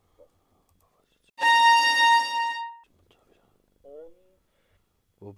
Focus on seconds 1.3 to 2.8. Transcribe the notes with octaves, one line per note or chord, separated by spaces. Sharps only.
A#5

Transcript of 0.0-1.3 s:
So.